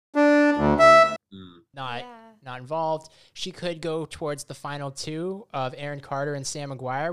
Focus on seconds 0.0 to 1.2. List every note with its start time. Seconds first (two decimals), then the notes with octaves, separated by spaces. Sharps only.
0.15 D4
0.57 D2
0.79 E5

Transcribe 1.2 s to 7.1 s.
Mm. not Yeah. not involved. She could go towards the final two of Aaron Carter and Sam McGuire.